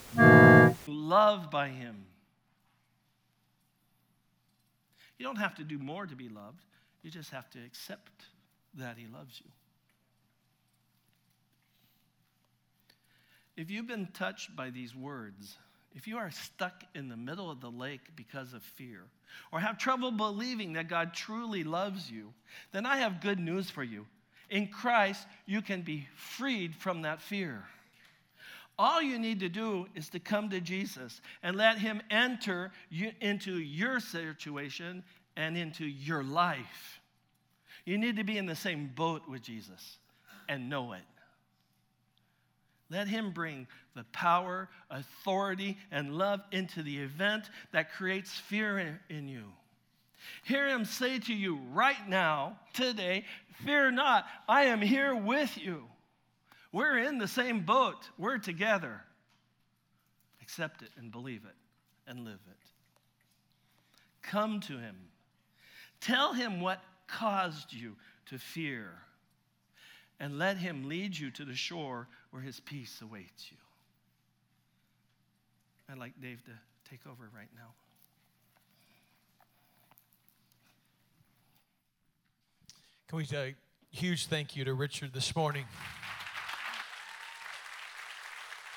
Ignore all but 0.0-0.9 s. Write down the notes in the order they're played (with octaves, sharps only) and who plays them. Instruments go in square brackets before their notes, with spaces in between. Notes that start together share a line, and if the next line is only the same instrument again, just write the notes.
[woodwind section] G#2 B2 D#3 E3 A3 A#3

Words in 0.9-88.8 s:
loved by Him. You don't have to do more to be loved, you just have to accept that He loves you. If you've been touched by these words, if you are stuck in the middle of the lake because of fear, or have trouble believing that God truly loves you, then I have good news for you. In Christ, you can be freed from that fear. All you need to do is to come to Jesus and let Him enter you into your situation and into your life. You need to be in the same boat with Jesus and know it. Let him bring the power, authority, and love into the event that creates fear in, you. Hear him say to you right now, today, Fear not, I am here with you. We're in the same boat, we're together. Accept it and believe it and live it. Come to him. Tell him what caused you to fear and let him lead you to the shore where his peace awaits you. I'd like Dave to take over right now. Can we uh, Huge thank you to Richard this morning.